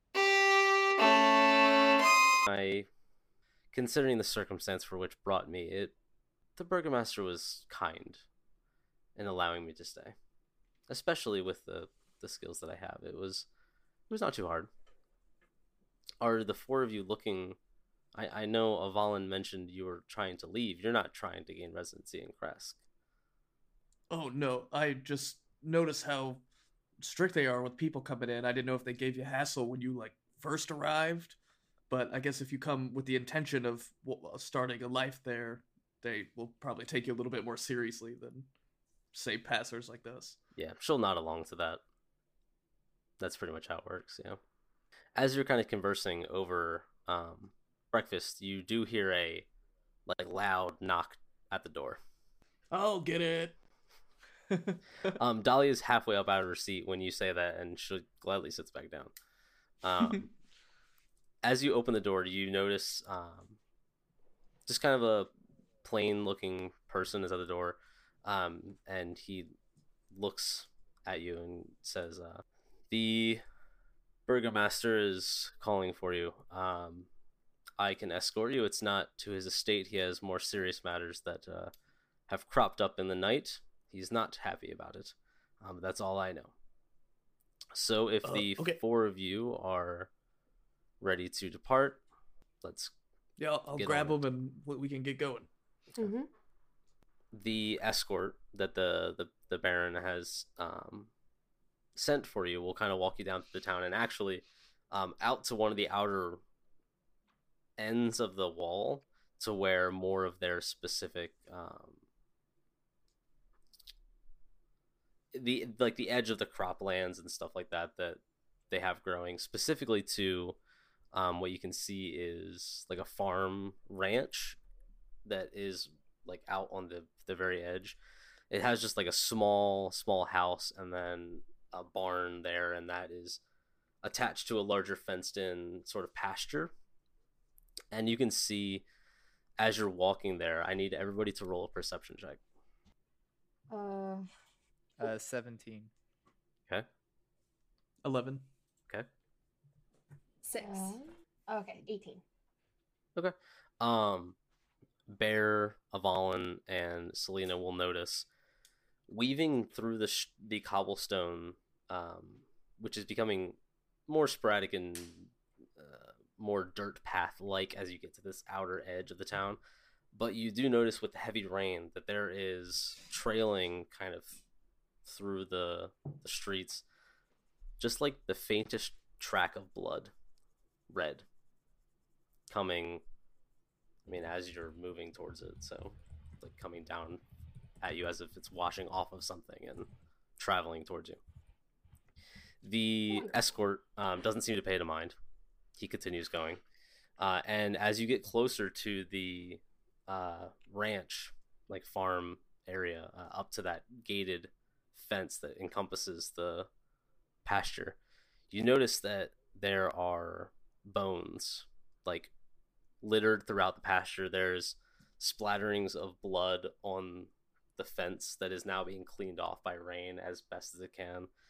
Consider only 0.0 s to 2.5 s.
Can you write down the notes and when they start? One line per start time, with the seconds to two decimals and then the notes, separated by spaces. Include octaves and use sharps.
0.15 G4
0.98 A3 C#4
2.00 C6 D#6